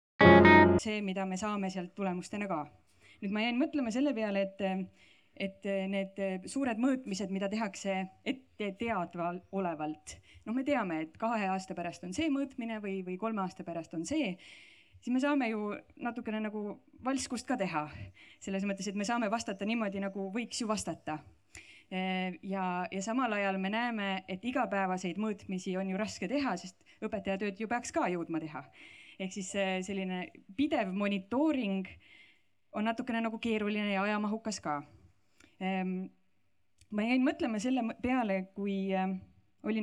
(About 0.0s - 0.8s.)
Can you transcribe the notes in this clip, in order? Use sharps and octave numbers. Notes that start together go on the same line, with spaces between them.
F#2 F3 G#3 C#4
D#4